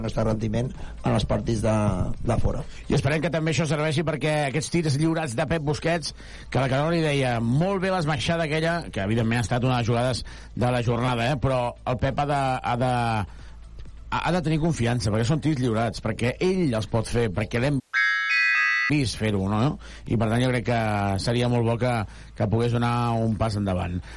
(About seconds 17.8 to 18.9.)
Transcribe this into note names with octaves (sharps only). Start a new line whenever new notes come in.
E6 G6 G#6 A#6 C7 C#7
B6 C#7 D#7
D#6 G#6 E7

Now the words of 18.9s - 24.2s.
vist fer-ho, no? I per tant jo crec que seria molt bo que, que pogués donar un pas endavant.